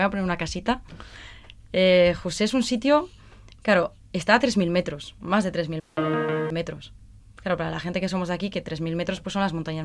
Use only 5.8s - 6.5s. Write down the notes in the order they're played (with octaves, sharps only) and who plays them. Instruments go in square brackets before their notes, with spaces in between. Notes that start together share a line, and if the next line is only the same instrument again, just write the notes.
[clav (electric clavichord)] D#3 [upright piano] D#4
[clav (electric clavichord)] A#3
D#3